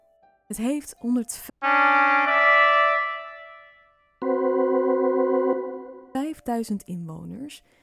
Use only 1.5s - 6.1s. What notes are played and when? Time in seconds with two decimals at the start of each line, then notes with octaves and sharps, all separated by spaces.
1.63 C#4 D4
2.27 D5 E5
4.22 C4 F#4 B4 C5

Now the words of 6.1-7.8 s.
105.000 inwoners